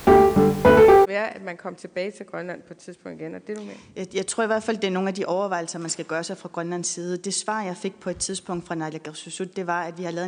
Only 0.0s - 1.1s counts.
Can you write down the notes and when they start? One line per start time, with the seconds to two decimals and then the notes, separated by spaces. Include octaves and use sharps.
0.07 D2 G4
0.36 D3 G3
0.65 D2 B4
0.77 A4
0.88 G4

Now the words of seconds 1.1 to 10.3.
være, at man kom tilbage til Grønland på et tidspunkt igen. Er det du mener? Jeg, jeg tror i hvert fald, det er nogle af de overvejelser, man skal gøre sig fra Grønlands side. Det svar, jeg fik på et tidspunkt fra Naalakkersuisut, det var, at vi har lavet